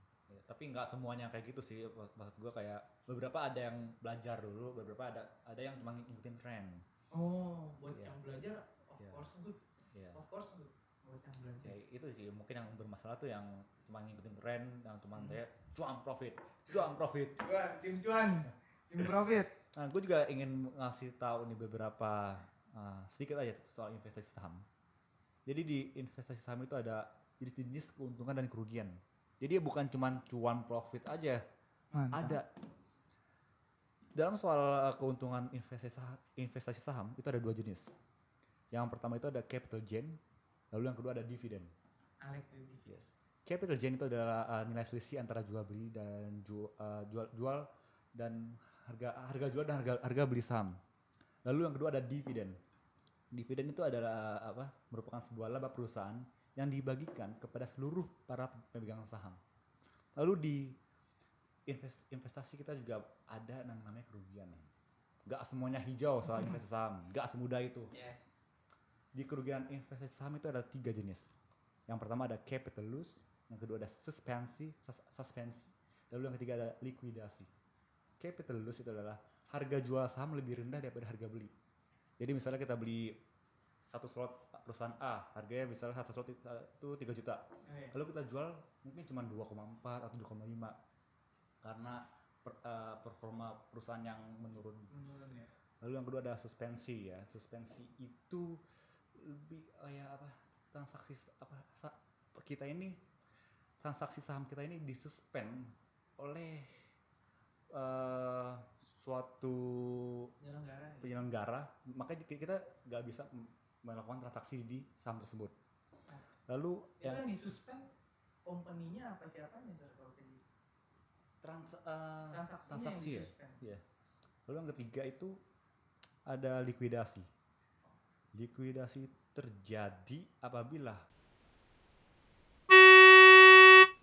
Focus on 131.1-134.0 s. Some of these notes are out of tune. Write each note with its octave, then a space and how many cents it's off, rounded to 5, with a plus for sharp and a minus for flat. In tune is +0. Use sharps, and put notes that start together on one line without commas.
F#4 +30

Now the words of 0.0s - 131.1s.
Ya, tapi nggak semuanya kayak gitu sih. Mak- Maksud gua kayak beberapa ada yang belajar dulu, beberapa ada ada yang cuma ngikutin tren. Oh, buat Iya. yang belajar of Iya. course good. Ya. Of course good buat yang belajar. ya itu sih mungkin yang bermasalah tuh yang cuma ngikutin tren yang cuma Hmm. kayak cuan profit cuan profit Cuan, tim cuan, profit. nah gue juga ingin ngasih tahu nih beberapa uh, sedikit aja soal investasi saham jadi di investasi saham itu ada jenis-jenis keuntungan dan kerugian jadi bukan cuma cuan profit aja Mantap. ada dalam soal uh, keuntungan investasi saham, investasi saham itu ada dua jenis yang pertama itu ada capital gain lalu yang kedua ada dividen. Yes. Capital gain itu adalah uh, nilai selisih antara jual beli dan ju- uh, jual jual dan harga harga jual dan harga harga beli saham. Lalu yang kedua ada dividen. Dividen itu adalah uh, apa? merupakan sebuah laba perusahaan yang dibagikan kepada seluruh para pemegang saham. Lalu di invest- investasi kita juga ada yang namanya kerugian. Gak semuanya hijau soal investasi saham, gak semudah itu Yes. di kerugian investasi saham itu ada tiga jenis. Yang pertama ada capital loss, yang kedua ada suspensi, sus- suspensi, lalu yang ketiga ada likuidasi. Capital loss itu adalah harga jual saham lebih rendah daripada harga beli. Jadi misalnya kita beli satu slot perusahaan A, harganya misalnya satu slot itu 3 juta. Oke. Lalu kita jual mungkin cuma 2,4 atau 2,5 karena per- eh, performa perusahaan yang menurun Menurun ya. Lalu yang kedua ada suspensi ya. Suspensi itu lebih kayak apa? Transaksi apa kita ini transaksi saham kita ini disuspend oleh eh, suatu Penyelenggara. ya. penyelenggara, makanya ki- kita nggak bisa melakukan transaksi di saham tersebut. Lalu Itu yang yang disuspend company-nya apa siapanya Sir, kalau gitu? trans, eh, Transaksinya transaksi yang ya. Iya. Lalu yang ketiga itu ada likuidasi. Likuidasi terjadi apabila